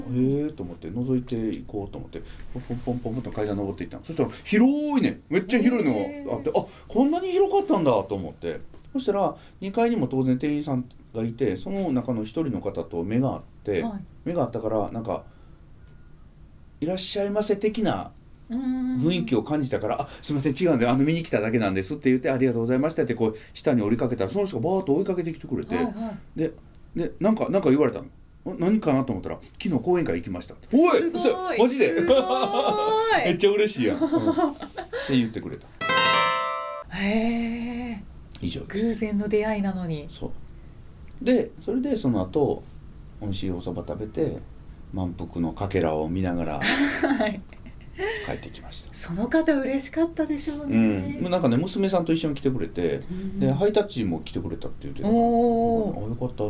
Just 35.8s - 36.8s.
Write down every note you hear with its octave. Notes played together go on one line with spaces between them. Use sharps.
E5
C5
A#5
E5
D5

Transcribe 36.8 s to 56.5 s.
へえ。以上です。偶然の出会いなのに。そう。でそれでその後美味しいおそば食べて満腹のかけらを見ながら はい帰ってきました。その方嬉しかったでしょううねん、なんかね娘さんと一緒に来てくれて、ん。でハイタッチも来てくれたって言ってた。かあよかった。